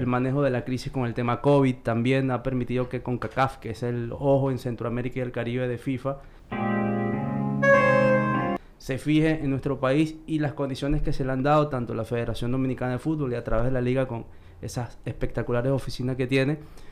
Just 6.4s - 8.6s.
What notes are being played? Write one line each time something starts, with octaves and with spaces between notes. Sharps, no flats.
A#2 G#3 C4 G4
C#3 G#3 C4
C#5
C3 D#3 G#3 C4 G4 C5
G3 C#4 F4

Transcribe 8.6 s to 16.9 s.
se fije en nuestro país y las condiciones que se le han dado tanto la Federación Dominicana de Fútbol y a través de la liga con esas espectaculares oficinas que tiene.